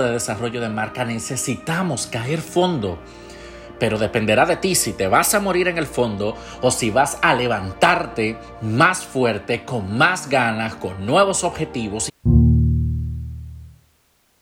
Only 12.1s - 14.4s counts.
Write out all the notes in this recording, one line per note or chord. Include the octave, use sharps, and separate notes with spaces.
D#2 A#2